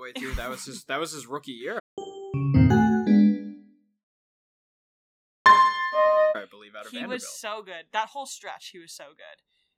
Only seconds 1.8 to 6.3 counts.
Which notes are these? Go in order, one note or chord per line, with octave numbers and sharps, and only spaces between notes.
G4
C#3
E2 G2 A#2 D#3 C4
A3 F#4 F#5 G#5 F#6
G#3 B3 D4
C6 A6
D#5